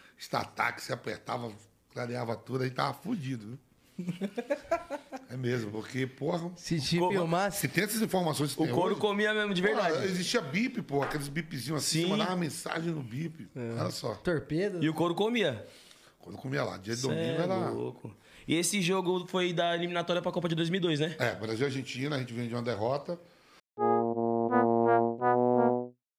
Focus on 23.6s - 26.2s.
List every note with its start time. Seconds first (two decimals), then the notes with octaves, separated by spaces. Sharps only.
23.80 A#2 G#4
24.15 A#2
24.50 A#2 B3
24.86 A#3
25.21 B2 B3
25.57 A#3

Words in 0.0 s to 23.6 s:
StarTAC, você apertava, clareava tudo, aí tava fudido, viu? É mesmo, porque, porra, Se te Como- filmasse. se tem essas informações que O tem couro hoje, comia mesmo de porra, verdade. existia bip, pô, aqueles bipzinhos assim, Sim. você mandava mensagem no bip. Olha só. Torpedo. E o couro comia. Quando comia lá, dia de Cê domingo é era. louco. E esse jogo foi da eliminatória pra Copa de 2002, né? É, Brasil e Argentina, a gente veio de uma derrota.